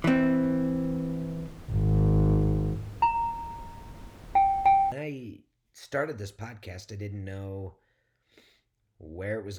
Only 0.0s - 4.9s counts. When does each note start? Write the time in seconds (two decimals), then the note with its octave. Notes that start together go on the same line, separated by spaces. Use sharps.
0.04 E3 C4
1.71 G#1
3.02 A#5
4.35 G5
4.65 G5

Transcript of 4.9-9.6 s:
I started this podcast, I didn't know where it was